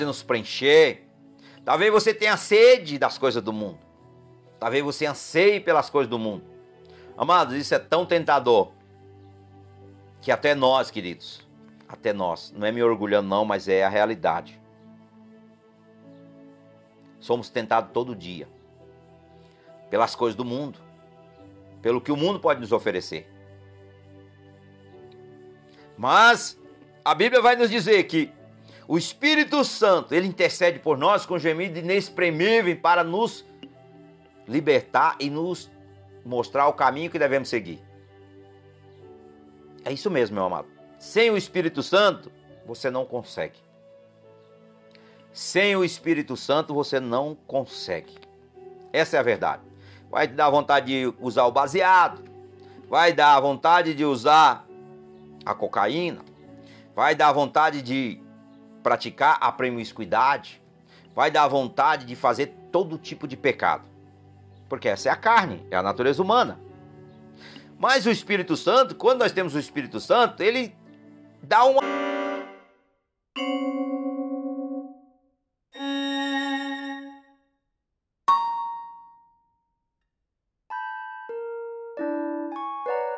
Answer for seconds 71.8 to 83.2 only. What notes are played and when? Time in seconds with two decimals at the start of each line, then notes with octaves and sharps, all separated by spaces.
71.81 G3 A#3 B3 C#4 D4
73.36 C4 C#4 C5 C#5 F#5
75.77 C#4 A#6
78.28 A#5 C#6
80.70 A5 B5 G6
81.29 A#4
81.97 D4 E4 D5
82.52 G#5 C#6
82.86 B4 C#5 D5 F#5 A#5